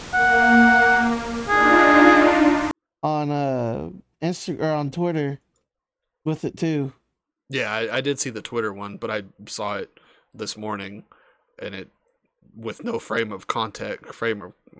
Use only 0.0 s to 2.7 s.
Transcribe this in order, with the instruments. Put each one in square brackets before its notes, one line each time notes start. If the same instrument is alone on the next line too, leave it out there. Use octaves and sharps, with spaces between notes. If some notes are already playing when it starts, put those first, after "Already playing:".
[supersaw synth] A#3 [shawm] F#5
[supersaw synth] D4 D#4 F4 [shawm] G#4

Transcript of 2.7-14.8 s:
on uh Insta or on Twitter with it too. Yeah, I, I did see the Twitter one, but I saw it this morning, and it with no frame of contact, frame of